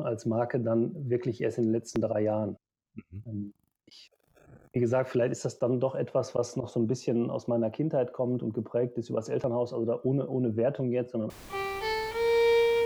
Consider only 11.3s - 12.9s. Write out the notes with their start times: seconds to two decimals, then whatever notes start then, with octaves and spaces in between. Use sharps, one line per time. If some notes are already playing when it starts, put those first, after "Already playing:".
11.51 G4
11.82 A4
12.13 A#4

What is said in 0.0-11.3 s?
als Marke, dann wirklich erst in den letzten drei Jahren. Mhm. Ähm, ich wie gesagt, vielleicht ist das dann doch etwas, was noch so ein bisschen aus meiner Kindheit kommt und geprägt ist über das Elternhaus, also da ohne, ohne Wertung jetzt, sondern